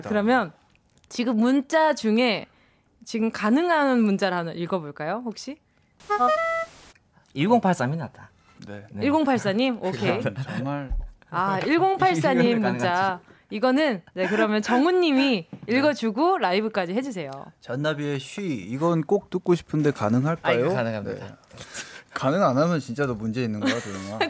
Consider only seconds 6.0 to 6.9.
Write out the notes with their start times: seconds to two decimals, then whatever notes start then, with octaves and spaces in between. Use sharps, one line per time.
6.10 G#4
6.19 B3
6.28 D#5
6.37 E5